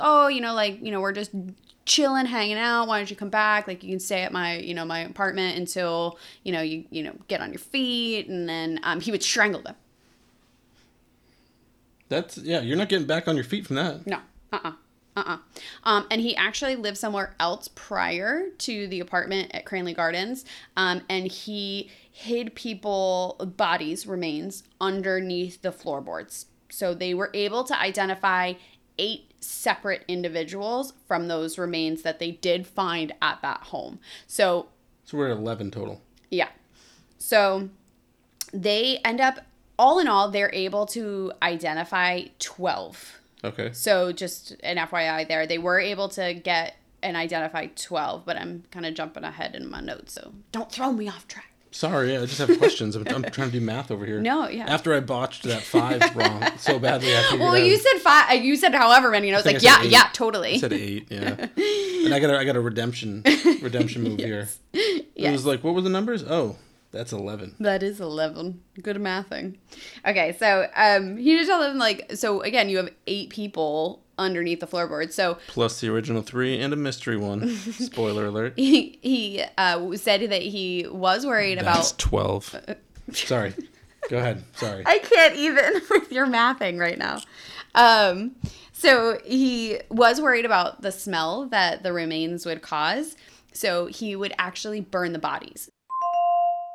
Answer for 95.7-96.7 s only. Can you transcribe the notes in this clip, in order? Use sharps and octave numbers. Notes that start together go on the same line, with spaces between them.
C6
F5
F5